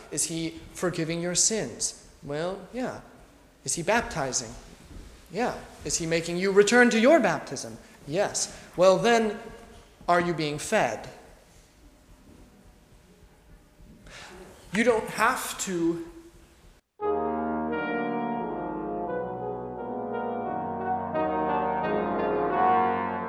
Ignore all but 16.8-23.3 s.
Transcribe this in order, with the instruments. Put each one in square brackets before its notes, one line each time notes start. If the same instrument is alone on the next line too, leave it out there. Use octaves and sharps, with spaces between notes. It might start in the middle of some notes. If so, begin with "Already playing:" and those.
[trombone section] D#2 D#3 A#3 G#4
D2 D3 F#3 A#3 A#4
G#1 G#2 F3
B1 B2 F#3 B4
G#4
A#1 A#2 G#3 B3 A#4
A#4
F#2 D#3 A#3 F#4
F#4
D#2 D#3 F#3 D#4
D4
G#1 F#2 F3 G#3 D#4
F4
F#2 F3 A#3 F#4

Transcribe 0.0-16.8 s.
Is he forgiving your sins? Well, yeah. Is he baptizing? Yeah. Is he making you return to your baptism? Yes. Well, then, are you being fed? You don't have to